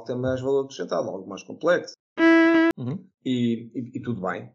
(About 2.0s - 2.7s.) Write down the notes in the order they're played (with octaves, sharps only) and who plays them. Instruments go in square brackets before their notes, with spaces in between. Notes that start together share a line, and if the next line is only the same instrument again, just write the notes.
[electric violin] E4